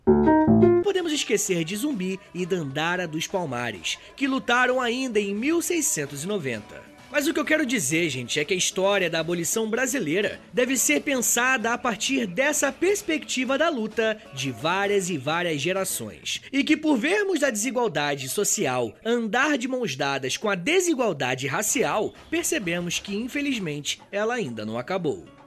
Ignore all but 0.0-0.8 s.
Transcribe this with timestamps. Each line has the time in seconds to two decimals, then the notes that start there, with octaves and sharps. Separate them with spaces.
0.07 D2
0.26 D#4
0.47 A1
0.62 F4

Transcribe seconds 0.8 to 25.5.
podemos esquecer de Zumbi e Dandara dos Palmares, que lutaram ainda em 1690. Mas o que eu quero dizer, gente, é que a história da abolição brasileira deve ser pensada a partir dessa perspectiva da luta de várias e várias gerações. E que por vermos a desigualdade social andar de mãos dadas com a desigualdade racial, percebemos que infelizmente ela ainda não acabou.